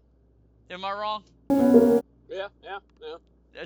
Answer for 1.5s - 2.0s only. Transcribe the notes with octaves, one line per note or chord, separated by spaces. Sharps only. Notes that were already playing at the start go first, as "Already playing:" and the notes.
Already playing: C#4
B3
A#3